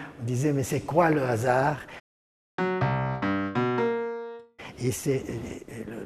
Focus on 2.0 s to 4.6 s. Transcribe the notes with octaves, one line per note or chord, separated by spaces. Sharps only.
F#3
C2
G2
B2
A#3